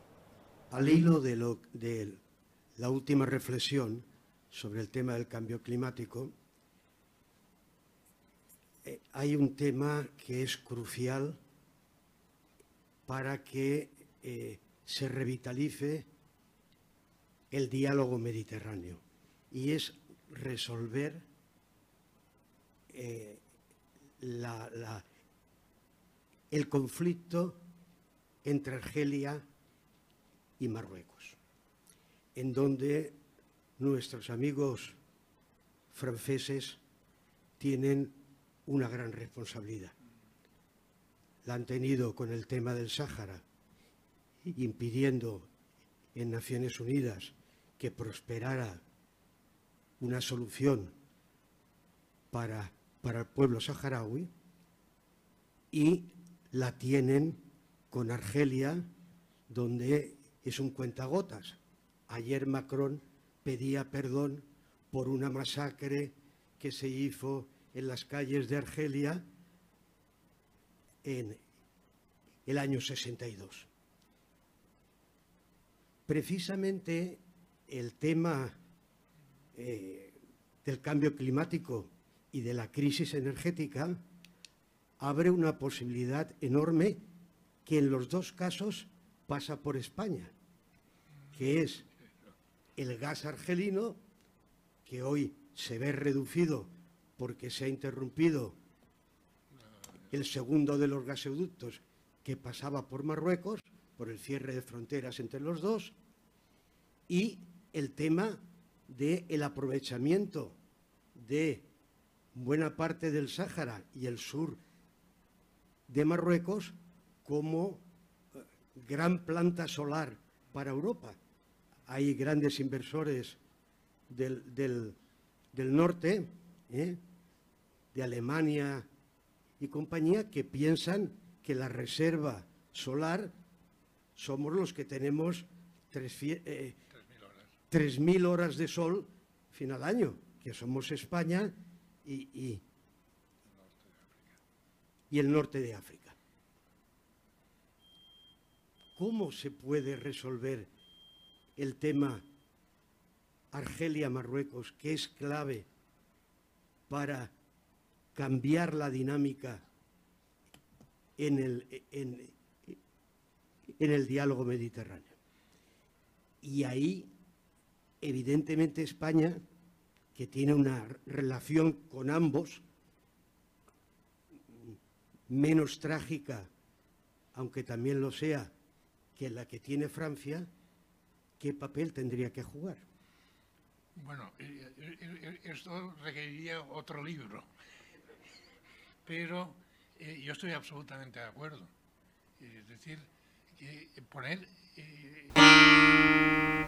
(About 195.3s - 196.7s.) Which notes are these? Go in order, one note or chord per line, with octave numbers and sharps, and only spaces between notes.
D#3 D4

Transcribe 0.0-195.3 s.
Al hilo de, lo, de la última reflexión sobre el tema del cambio climático, hay un tema que es crucial para que eh, se revitalice el diálogo mediterráneo y es resolver eh, el conflicto entre Argelia y Marruecos, en donde nuestros amigos franceses tienen una gran responsabilidad. La han tenido con el tema del Sáhara, impidiendo en Naciones Unidas que prosperara una solución para, para el pueblo saharaui y la tienen con Argelia, donde es un cuentagotas. Ayer Macron pedía perdón por una masacre que se hizo en las calles de Argelia en el año 62. Precisamente el tema eh, del cambio climático y de la crisis energética abre una posibilidad enorme que en los dos casos pasa por España, que es el gas argelino, que hoy se ve reducido porque se ha interrumpido el segundo de los gasoductos que pasaba por Marruecos, por el cierre de fronteras entre los dos, y el tema del aprovechamiento de buena parte del Sáhara y el sur de Marruecos como eh, gran planta solar para Europa. Hay grandes inversores del, norte, ¿eh? De Alemania y compañía, que piensan que la reserva solar somos los que tenemos 3.000 eh, horas. horas de sol final año, que somos España y, y el norte de África. ¿Cómo se puede resolver el tema Argelia-Marruecos, que es clave para cambiar la dinámica en el, en, el diálogo mediterráneo? Y ahí, evidentemente, España, que tiene una relación con ambos, menos trágica, aunque también lo sea, que la que tiene Francia, ¿qué papel tendría que jugar? Bueno, esto requeriría otro libro, pero yo estoy absolutamente de acuerdo. Es decir, que poner